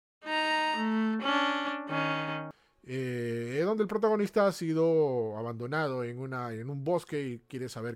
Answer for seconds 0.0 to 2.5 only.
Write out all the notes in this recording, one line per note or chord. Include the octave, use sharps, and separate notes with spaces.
D#4 A#5
A3
C#4 D4
D#3 C#4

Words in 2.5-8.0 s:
eh, donde el protagonista ha sido abandonado en, una, en un bosque y quiere saber